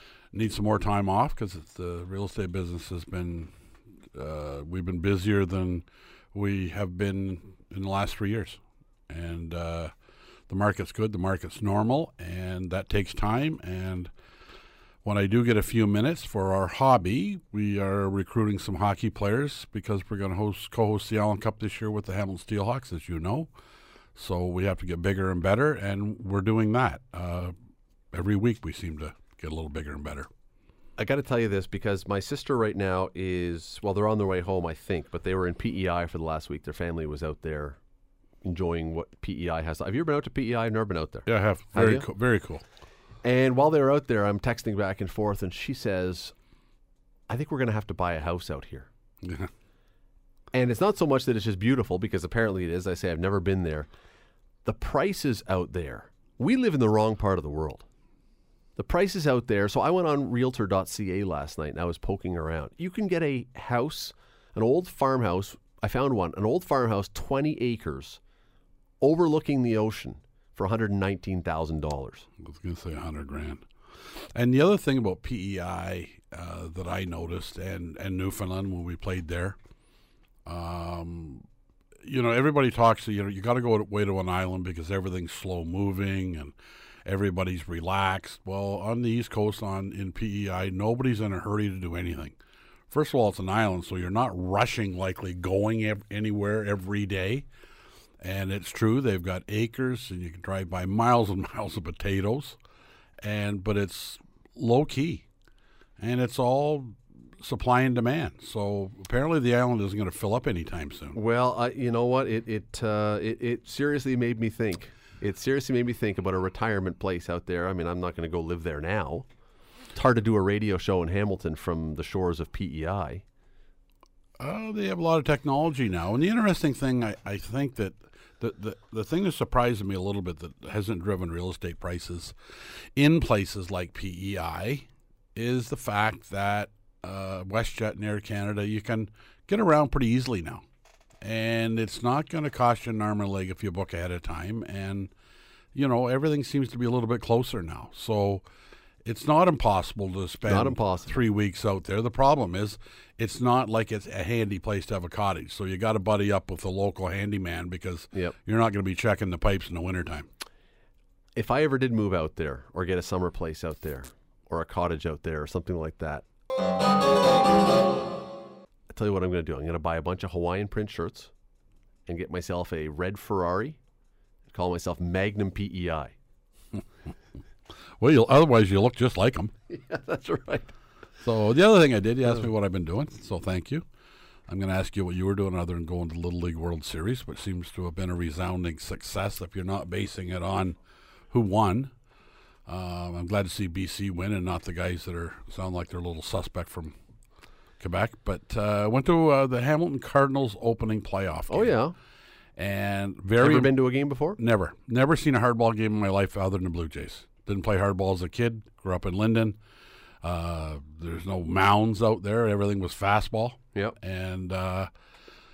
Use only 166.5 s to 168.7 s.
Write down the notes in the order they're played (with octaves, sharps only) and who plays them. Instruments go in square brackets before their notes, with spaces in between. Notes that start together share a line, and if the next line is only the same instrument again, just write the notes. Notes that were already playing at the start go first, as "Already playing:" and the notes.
Already playing: [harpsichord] C4 C5
F#2
D3 G3 B3 D#4
E2 C#4 C#5
B4
C3 F3 A3 C4 C#4 C5
E2 G3 G4
F#4
C3 F3 A3 C#4 F4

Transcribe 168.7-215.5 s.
I tell you what I'm going to do. I'm going to buy a bunch of Hawaiian print shirts and get myself a red Ferrari. Call myself Magnum PEI. Well, you'll, otherwise you look just like them. That's right. So the other thing I did, you asked me what I've been doing. So thank you. I'm going to ask you what you were doing other than going to the Little League World Series, which seems to have been a resounding success if you're not basing it on who won. Um, I'm glad to see BC win and not the guys that are sound like they're a little suspect from Quebec. But uh, went to uh, the Hamilton Cardinals opening playoff. Oh yeah. and very been to a game before? Never. Never seen a hardball game in my life other than the Blue Jays. Didn't play hardball as a kid. Grew up in Lynden. Uh, there's no mounds out there. Everything was fastball. Yep. And uh,